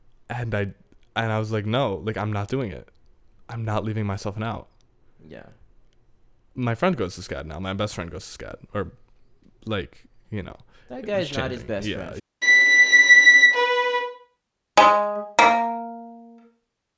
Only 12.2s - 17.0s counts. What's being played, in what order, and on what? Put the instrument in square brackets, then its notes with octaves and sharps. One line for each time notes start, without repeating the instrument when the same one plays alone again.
[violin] B6
B4
[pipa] G#3
A#3